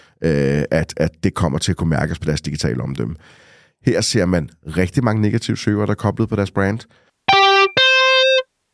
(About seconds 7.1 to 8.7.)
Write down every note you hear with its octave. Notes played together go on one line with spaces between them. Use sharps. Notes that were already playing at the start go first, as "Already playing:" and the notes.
G4 G5
C5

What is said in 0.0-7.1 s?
øh, at, at det kommer til at kunne mærkes på deres digitale omdømme. Her ser man rigtig mange negative søger, der er koblet på deres brand,